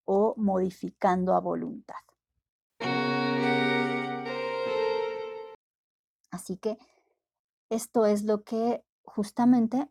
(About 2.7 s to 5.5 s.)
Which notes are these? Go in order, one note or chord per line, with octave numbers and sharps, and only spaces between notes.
C#3 B3 F#4 A#4
G4 F#5
A#4 C5
A4